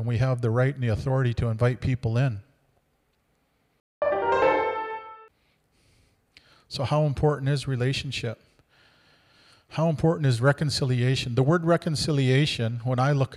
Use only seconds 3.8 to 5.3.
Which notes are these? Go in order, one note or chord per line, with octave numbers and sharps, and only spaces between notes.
D5
G4
A#4
C5
A4